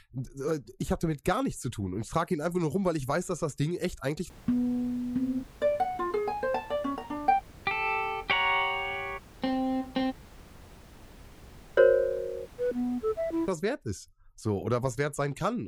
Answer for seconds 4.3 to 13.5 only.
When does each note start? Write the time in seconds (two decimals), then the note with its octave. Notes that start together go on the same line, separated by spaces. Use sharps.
4.48 B3
5.16 C4
5.62 D5
5.80 F#5
5.99 F4
6.14 G#4
6.27 G#5
6.43 C5
6.54 A5
6.70 D5
6.84 C#4
6.98 A#5
7.10 D4
7.28 G5
7.67 G4 A4
8.30 G4 C#5 F#5 A#5
9.44 C4
9.96 C4
11.77 F#4 A#4 C5 C#5
12.59 B4
12.74 B3
13.02 A4
13.17 E5
13.32 E4